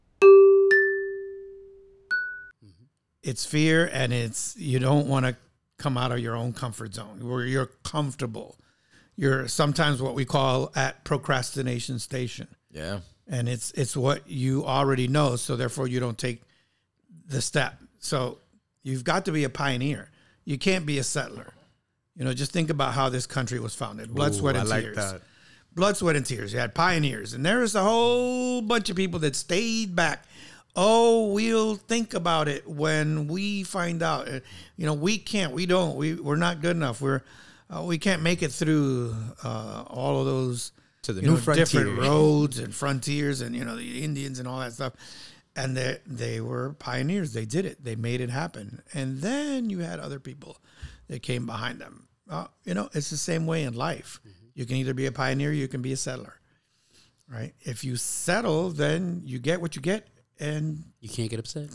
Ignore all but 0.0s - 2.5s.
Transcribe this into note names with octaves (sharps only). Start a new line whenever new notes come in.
G4
A6
F#6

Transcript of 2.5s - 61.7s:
it's fear and it's you don't want to come out of your own comfort zone where you're comfortable. You're sometimes what we call at procrastination station. Yeah. And it's it's what you already know, so therefore you don't take the step. So you've got to be a pioneer. You can't be a settler. You know, just think about how this country was founded. Blood, Ooh, sweat, and I like tears. that. Blood, sweat, and tears. You had pioneers, and there was a whole bunch of people that stayed back oh we'll think about it when we find out. You know we can't we don't we, we're not good enough. We're uh, we can't make it through uh, all of those To the new know, different roads and frontiers and you know the indians and all that stuff. And they they were pioneers. They did it. They made it happen. And then you had other people that came behind them. Uh, you know it's the same way in life. You can either be a pioneer you can be a settler right? If you settle then you get what you get and You can't get upset.